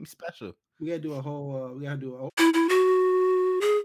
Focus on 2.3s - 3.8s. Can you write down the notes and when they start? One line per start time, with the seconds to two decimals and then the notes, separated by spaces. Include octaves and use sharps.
2.38 E4
2.54 E4
2.69 F#4
3.61 G#4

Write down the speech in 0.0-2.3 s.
be special. We gotta do a whole. Uh, we gotta do. A,